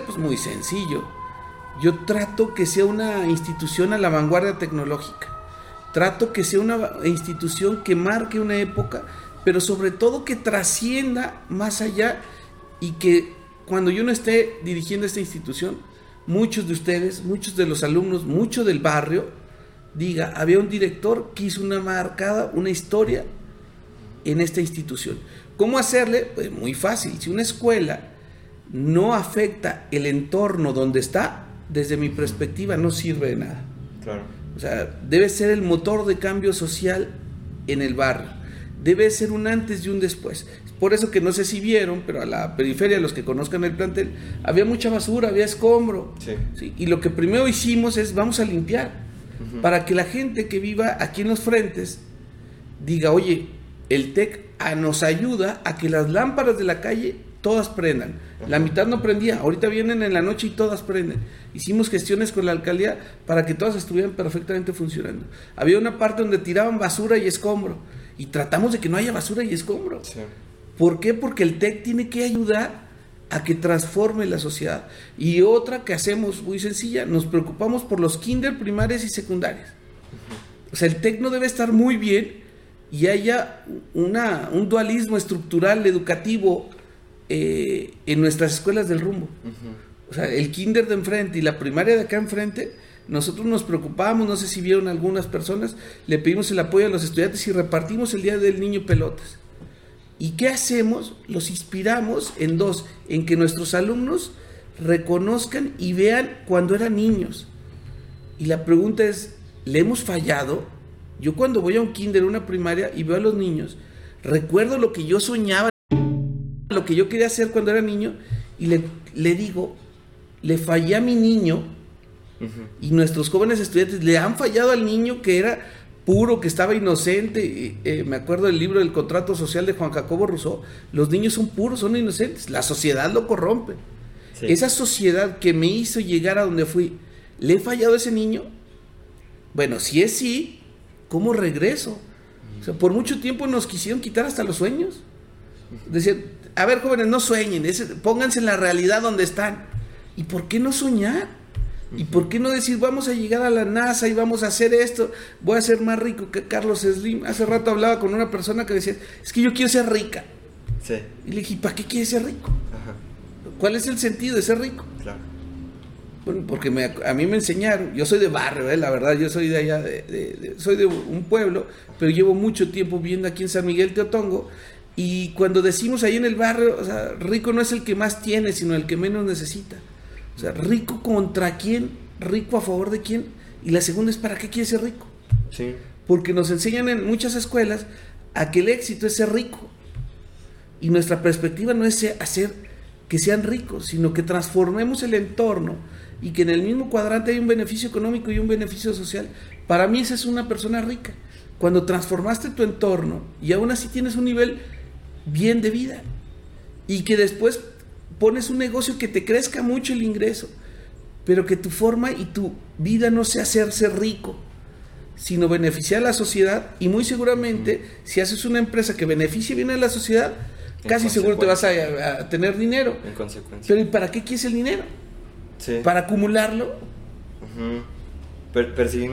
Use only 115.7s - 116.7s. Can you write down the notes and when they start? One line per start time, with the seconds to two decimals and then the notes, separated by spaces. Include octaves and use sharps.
115.91 D#1 C#3 D4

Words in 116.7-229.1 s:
lo que yo quería hacer cuando era niño y le, le digo, le fallé a mi niño y nuestros jóvenes estudiantes le han fallado al niño que era puro, que estaba inocente. Eh, me acuerdo del libro del contrato social de Juan Jacobo Rousseau. Los niños son puros, son inocentes. La sociedad lo corrompe. Esa sociedad que me hizo llegar a donde fui, ¿le he fallado a ese niño? Bueno, si es sí, ¿cómo regreso? O sea, por mucho tiempo nos quisieron quitar hasta los sueños. Decían, a ver, jóvenes, no sueñen, pónganse en la realidad donde están. ¿Y por qué no soñar? ¿Y por qué no decir, vamos a llegar a la NASA y vamos a hacer esto? Voy a ser más rico que Carlos Slim. Hace rato hablaba con una persona que decía, es que yo quiero ser rica. Sí. Y le dije, ¿para qué quieres ser rico? ¿Cuál es el sentido de ser rico? Claro. Bueno, porque a mí me enseñaron, yo soy de barrio, eh, la verdad, yo soy de allá, de, soy de un pueblo, pero llevo mucho tiempo viviendo aquí en San Miguel Teotongo, y cuando decimos ahí en el barrio, o sea, rico no es el que más tiene, sino el que menos necesita. O sea, rico contra quién, rico a favor de quién, y la segunda es para qué quiere ser rico. Sí. Porque nos enseñan en muchas escuelas a que el éxito es ser rico. Y nuestra perspectiva no es hacer que sean ricos, sino que transformemos el entorno y que en el mismo cuadrante hay un beneficio económico y un beneficio social. Para mí esa es una persona rica. Cuando transformaste tu entorno y aún así tienes un nivel bien de vida y que después pones un negocio que te crezca mucho el ingreso, pero que tu forma y tu vida no sea hacerse rico, sino beneficiar a la sociedad y muy seguramente si haces una empresa que beneficie bien a la sociedad, casi seguro te vas a, tener dinero. En consecuencia. Pero ¿y para qué quieres el dinero? Sí. ¿Para acumularlo? persiguen